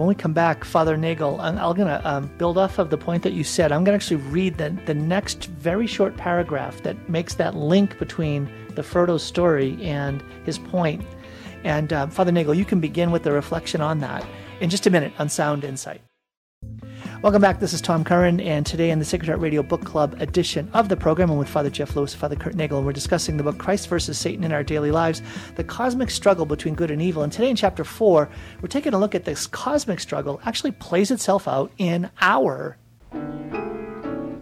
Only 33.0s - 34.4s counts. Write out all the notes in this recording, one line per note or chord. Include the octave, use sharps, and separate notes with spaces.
D3 D#3 B3
C#2 A3 F4 G4 G#4 D#7
B2 D#3 E3 C#4 D4 A4